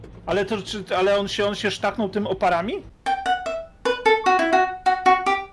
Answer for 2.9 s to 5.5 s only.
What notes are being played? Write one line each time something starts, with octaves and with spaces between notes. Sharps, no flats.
G5
F#5
E5
B4
A4
F#4
E4
F#4
F#4
F#4
G4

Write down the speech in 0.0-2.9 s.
Ale to czy, ale on się, on się sztachnął tym oparami?